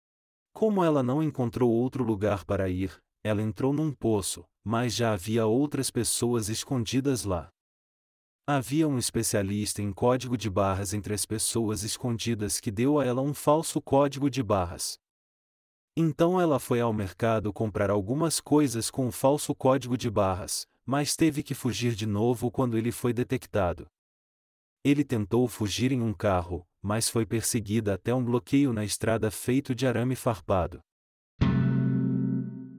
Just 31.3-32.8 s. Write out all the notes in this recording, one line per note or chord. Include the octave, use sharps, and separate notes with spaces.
C3 F#3 G3 A3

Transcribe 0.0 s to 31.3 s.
Como ela não encontrou outro lugar para ir, ela entrou num poço, mas já havia outras pessoas escondidas lá. Havia um especialista em código de barras entre as pessoas escondidas que deu a ela um falso código de barras. Então ela foi ao mercado comprar algumas coisas com o falso código de barras, mas teve que fugir de novo quando ele foi detectado. Ele tentou fugir em um carro, mas foi perseguida até um bloqueio na estrada feito de arame farpado.